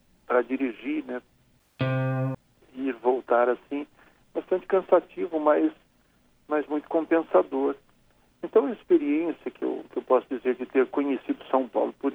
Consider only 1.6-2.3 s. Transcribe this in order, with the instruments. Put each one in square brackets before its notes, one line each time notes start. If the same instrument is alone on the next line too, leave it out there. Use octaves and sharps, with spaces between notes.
[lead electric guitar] C3